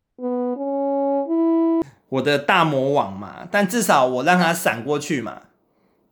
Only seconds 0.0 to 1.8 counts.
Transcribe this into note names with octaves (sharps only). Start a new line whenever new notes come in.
B3
C#4
E4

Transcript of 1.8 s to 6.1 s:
我的大魔王嘛，但至少我让他闪过去嘛。